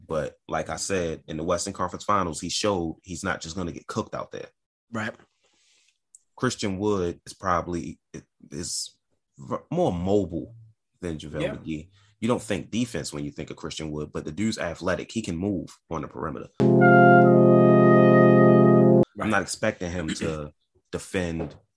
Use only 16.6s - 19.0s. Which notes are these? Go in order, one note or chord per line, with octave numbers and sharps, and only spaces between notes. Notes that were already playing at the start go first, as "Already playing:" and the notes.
Already playing: C3 F3 G#3
F5
D#5